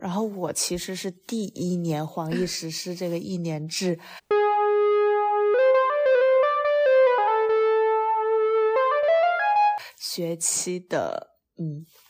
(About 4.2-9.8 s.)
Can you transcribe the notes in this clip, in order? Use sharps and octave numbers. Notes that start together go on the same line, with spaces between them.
G#4
B4
C5
C5
D5
C5
B4
C5
D5
D5
C5
B4
G#4
A4
A4
C5
D5
D5
E5
F5
G#5
G#5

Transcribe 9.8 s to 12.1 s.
学期的，嗯，